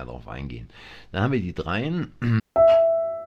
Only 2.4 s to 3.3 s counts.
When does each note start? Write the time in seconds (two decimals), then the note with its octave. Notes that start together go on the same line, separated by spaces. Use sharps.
2.56 E5